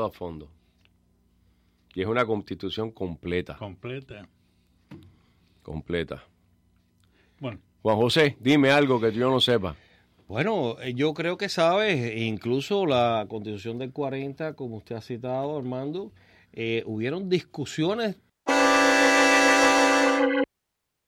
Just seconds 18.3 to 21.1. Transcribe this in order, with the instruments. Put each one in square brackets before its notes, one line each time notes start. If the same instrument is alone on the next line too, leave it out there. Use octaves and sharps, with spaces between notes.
[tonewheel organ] C#4 B4 C5 [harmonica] D4 E4 G4